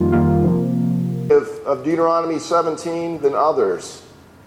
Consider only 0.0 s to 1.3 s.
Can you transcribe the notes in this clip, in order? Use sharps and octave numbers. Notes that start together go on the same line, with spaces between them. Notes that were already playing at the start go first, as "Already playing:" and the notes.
Already playing: F2 D#3 G3 A#3 F4
F2 D#3 G3 A#3 F4
C3 F3 A#3